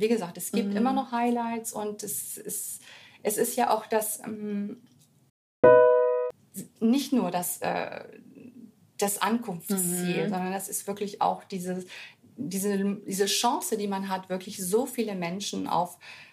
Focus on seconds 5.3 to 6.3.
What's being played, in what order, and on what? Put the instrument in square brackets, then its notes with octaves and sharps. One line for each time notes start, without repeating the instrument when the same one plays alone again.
[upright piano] B4 D#5